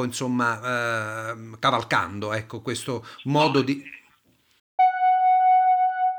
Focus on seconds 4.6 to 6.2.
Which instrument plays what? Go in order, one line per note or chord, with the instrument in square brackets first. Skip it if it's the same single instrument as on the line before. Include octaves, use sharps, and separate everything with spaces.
[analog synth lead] F#5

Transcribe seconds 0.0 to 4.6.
insomma eh, cavalcando ecco, questo modo di...